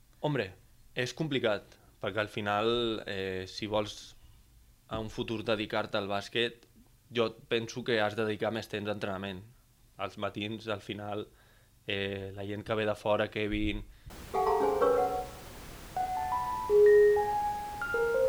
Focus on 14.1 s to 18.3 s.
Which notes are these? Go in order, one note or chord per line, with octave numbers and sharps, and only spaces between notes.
G4 A4 F5 F#5 G#5
G#4 A4 F5 A5 A#5 C6
C#4 G#4 C5 G#5
C#4 A#4 B4 C#5 C#6 E6
F#5
F#5
A5
B5
G#4
A#6
G#5
G#5
F6
A#4
C5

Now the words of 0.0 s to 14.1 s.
Hombre, és complicat, perquè al final, eh, si vols a un futur dedicar-te al bàsquet, jo penso que has de dedicar més temps a entrenament. Als matins, al final, eh, la gent que ve de fora, Kevin,